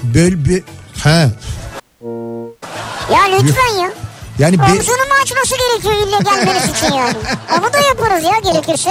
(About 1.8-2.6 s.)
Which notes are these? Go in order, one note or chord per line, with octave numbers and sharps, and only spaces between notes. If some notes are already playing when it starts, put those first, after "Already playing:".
A#2 A#4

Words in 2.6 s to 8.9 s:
Ya lütfen ya. yani be- Omzunu mu açması gerekiyor ille gelmeniz için yani. Onu da yaparız ya gerekirse.